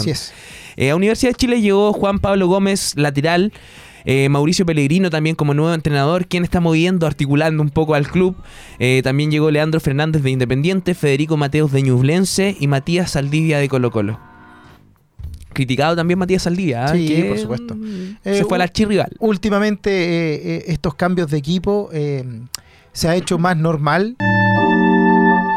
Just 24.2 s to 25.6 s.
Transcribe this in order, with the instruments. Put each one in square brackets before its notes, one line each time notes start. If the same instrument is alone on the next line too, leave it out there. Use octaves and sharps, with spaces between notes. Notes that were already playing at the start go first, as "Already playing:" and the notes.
Already playing: [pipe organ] A2 G3 D4 [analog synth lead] A5
[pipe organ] F#3 A#3 D#4 G4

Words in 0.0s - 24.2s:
Así es. Eh, a Universidad de Chile llegó Juan Pablo Gómez, lateral. Eh, Mauricio Pellegrino también como nuevo entrenador, quien está moviendo, articulando un poco al club. Eh, también llegó Leandro Fernández de Independiente, Federico Mateos de Ñublense y Matías Saldivia de Colo Colo. Criticado también Matías Saldivia, ¿ah? Sí, que, por supuesto. mm, Eh, se fue al archirrival. Últimamente eh, eh, estos cambios de equipo eh, se ha hecho más normal.